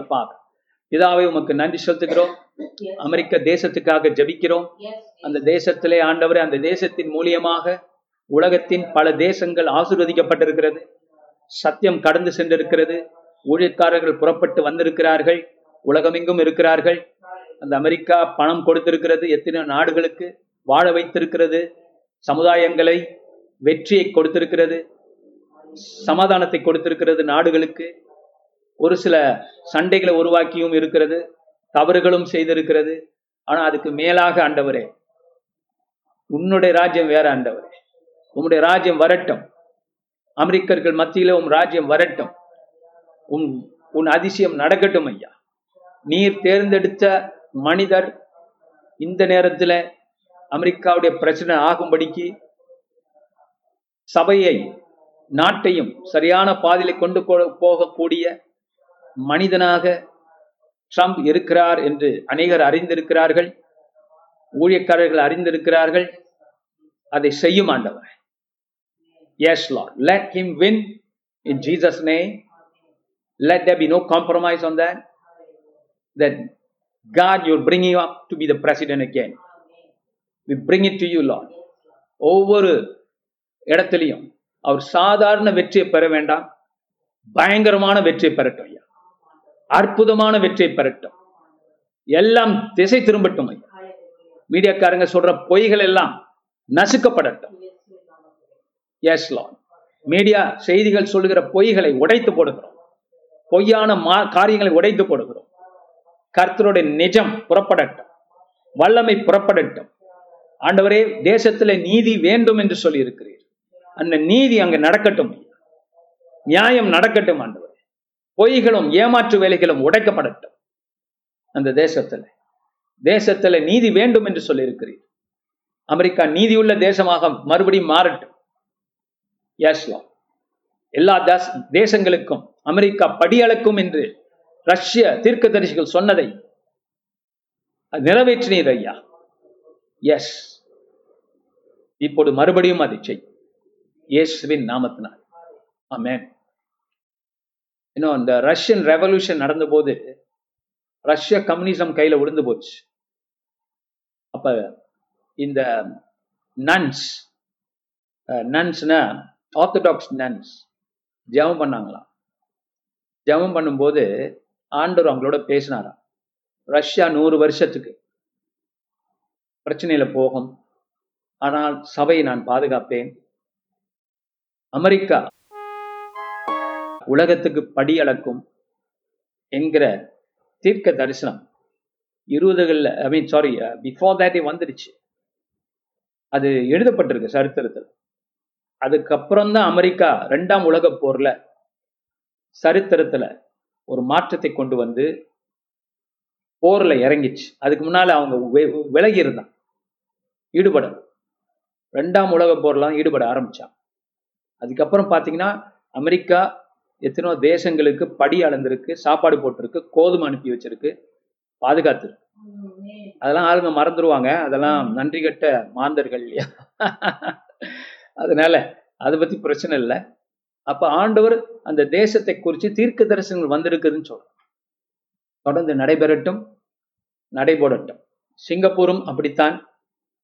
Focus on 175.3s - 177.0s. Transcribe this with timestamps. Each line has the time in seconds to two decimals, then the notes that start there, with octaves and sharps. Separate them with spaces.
175.53 G#4
176.14 G#4 E5 C6 G#6
176.48 D#4 C#5 C#6